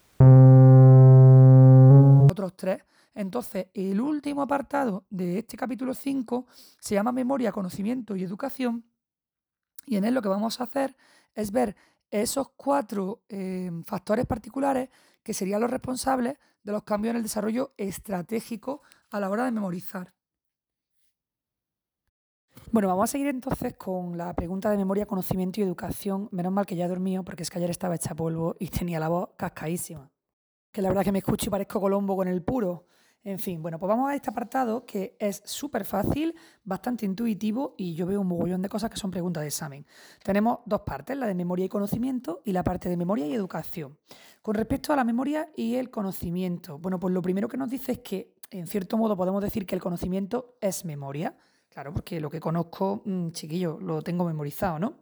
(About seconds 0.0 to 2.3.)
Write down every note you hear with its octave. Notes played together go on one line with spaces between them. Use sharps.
C3
C#3